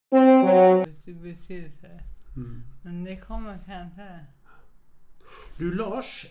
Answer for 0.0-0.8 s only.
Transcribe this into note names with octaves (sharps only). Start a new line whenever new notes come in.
C4
F#3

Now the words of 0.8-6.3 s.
bety- betydelse. Mm. Men det kommer kanske. Du Lars,